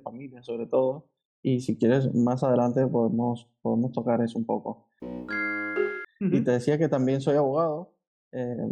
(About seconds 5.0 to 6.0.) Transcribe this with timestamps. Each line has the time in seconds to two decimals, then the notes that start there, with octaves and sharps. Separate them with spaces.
5.01 B1
5.29 G#2 F6 G#6 C7
5.76 F#4 G#4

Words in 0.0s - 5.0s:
familia, sobre todo. Y si quieres, más adelante podemos, podemos tocar eso un poco.